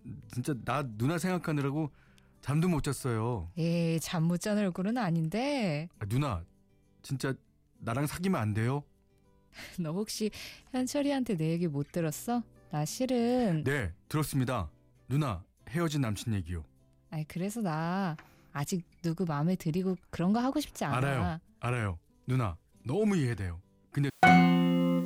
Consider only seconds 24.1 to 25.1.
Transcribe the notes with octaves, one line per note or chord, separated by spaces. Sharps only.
F3 C4 F#5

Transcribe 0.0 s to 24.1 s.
진짜 나 누나 생각하느라고 잠도 못 잤어요. 에이, 잠못 자는 얼굴은 아닌데. 아, 누나 진짜 나랑 사귀면 안 돼요? 너 혹시 현철이한테 내 얘기 못 들었어? 나 실은. 네 들었습니다. 누나 헤어진 남친 얘기요. 아니, 그래서 나 아직 누구 마음에 들이고 그런 거 하고 싶지 않아. 알아요. 알아요. 누나 너무 이해돼요. 근데